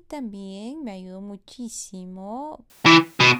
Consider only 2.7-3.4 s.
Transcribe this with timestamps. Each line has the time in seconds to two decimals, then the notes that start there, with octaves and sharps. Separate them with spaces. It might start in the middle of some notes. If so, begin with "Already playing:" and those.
2.86 E3
3.20 B2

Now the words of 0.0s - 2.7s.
también me ayudó muchísimo